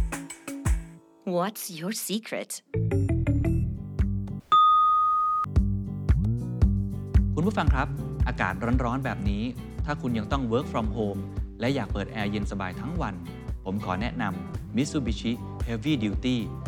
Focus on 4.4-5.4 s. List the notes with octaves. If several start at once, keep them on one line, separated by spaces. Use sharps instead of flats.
D#6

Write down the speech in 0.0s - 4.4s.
What's your secret